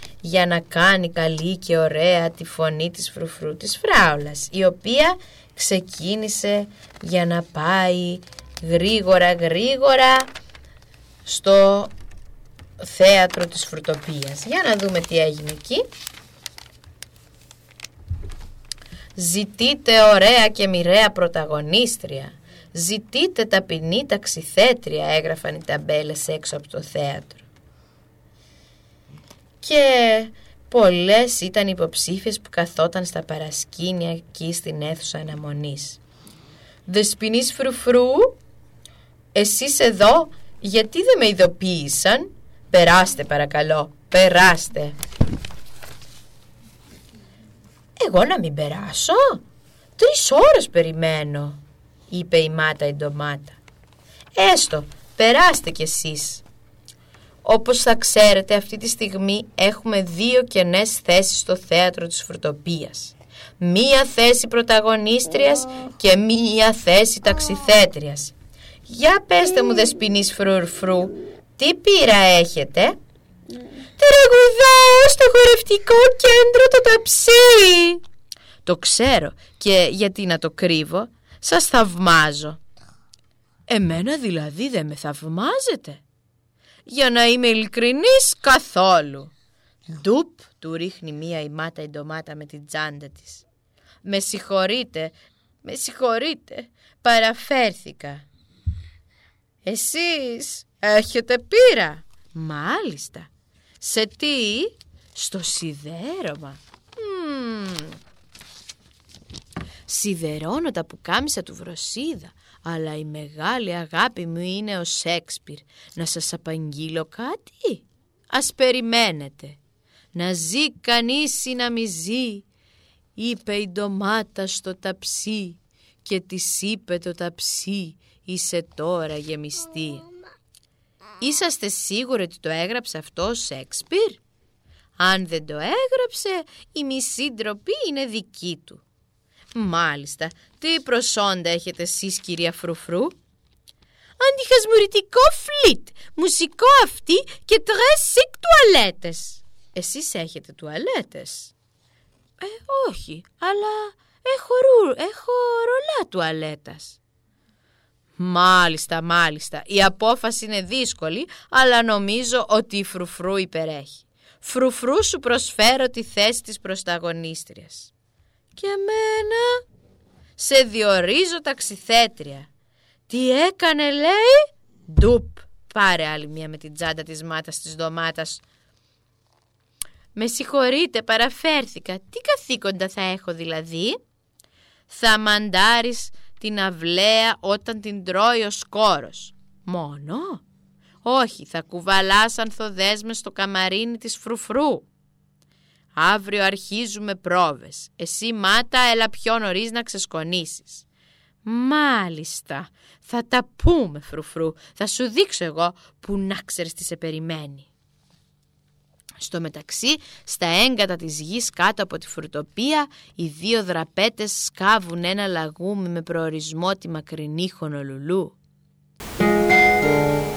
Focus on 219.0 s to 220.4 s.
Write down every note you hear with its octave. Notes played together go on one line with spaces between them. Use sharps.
G#3 F4
B4 F#5 C7
D3 A#4